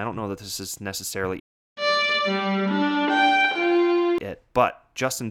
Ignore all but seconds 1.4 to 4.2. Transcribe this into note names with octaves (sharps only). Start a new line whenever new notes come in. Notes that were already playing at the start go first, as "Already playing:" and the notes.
D5
G3
D4
G5
F4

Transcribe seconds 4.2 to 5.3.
it. But Justin